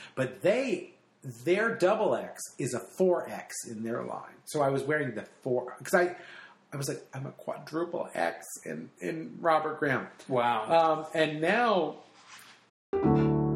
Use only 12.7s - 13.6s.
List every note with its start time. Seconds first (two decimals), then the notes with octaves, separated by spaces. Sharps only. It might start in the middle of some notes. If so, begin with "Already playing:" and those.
12.93 G4
13.03 D2 D3 F#3 A3 E4 F#4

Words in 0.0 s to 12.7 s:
but they their double X is a four X in their line, so I was wearing the four because I. I was like, I'm a quadruple X in, in Robert Graham. Wow. Um, and now,